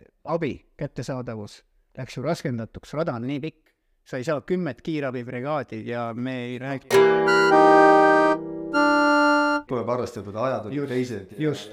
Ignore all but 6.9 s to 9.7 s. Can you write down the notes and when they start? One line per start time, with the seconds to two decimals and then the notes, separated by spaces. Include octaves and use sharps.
6.91 E3 G3 A#3
7.27 B5 F6 F#6
7.51 D#4 G4 G5
8.74 D4 F6